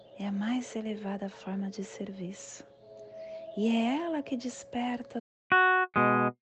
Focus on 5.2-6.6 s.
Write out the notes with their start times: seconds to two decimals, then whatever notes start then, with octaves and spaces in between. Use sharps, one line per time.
5.52 F#4
5.96 B2 G#3